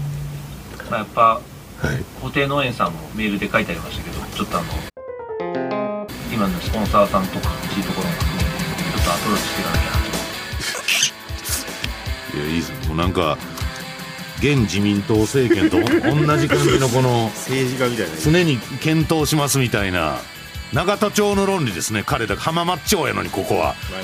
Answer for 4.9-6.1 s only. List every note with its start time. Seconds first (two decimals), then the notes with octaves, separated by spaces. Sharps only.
4.97 C5
5.08 B4
5.19 A#4
5.29 A4
5.40 F3 G#4
5.55 C3
5.71 G#3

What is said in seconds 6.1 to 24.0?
今のスポンサーさんとか欲しいところも含めてちょっとアプローチしていかなきゃなと。いや、いいですもうなんか、現自民党政権と同じ感じのこの、 政治家みたいな。常に検討しますみたいな永田町の論理ですね彼だ浜松町やのにここは